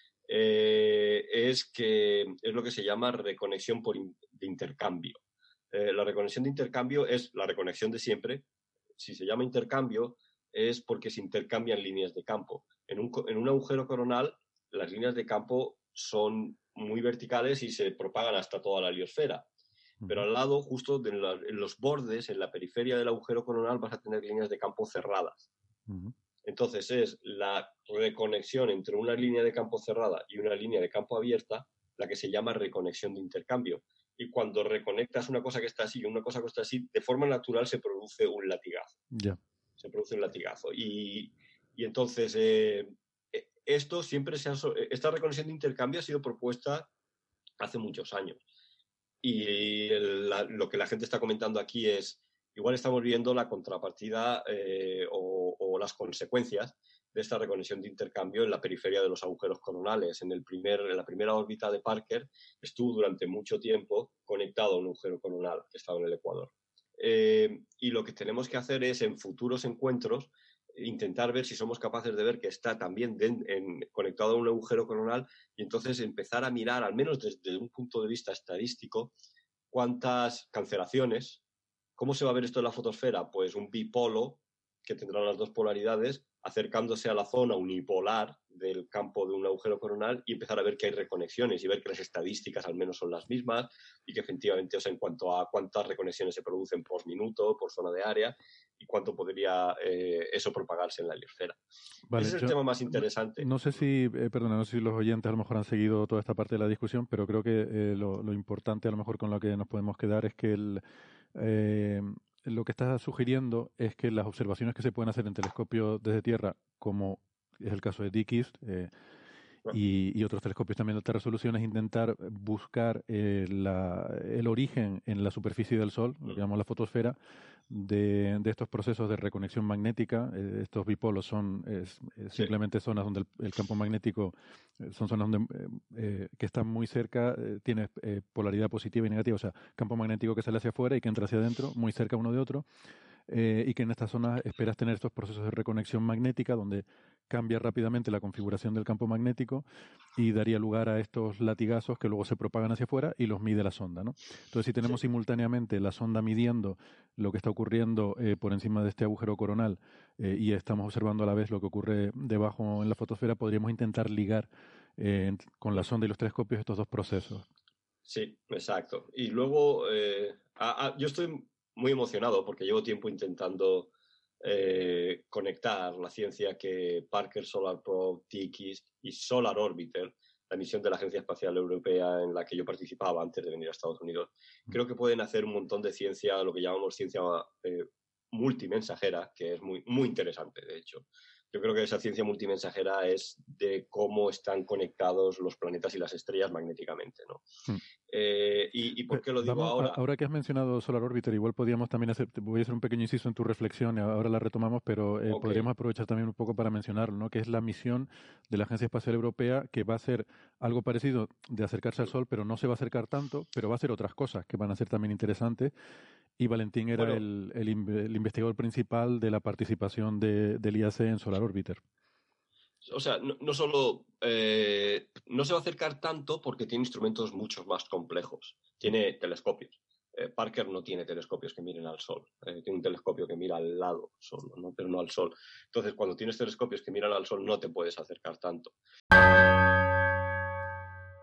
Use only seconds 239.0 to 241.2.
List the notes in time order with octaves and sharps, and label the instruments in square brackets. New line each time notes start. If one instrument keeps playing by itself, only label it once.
[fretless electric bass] F#2 [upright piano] C#5 [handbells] A5 D#6 B6 [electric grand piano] G6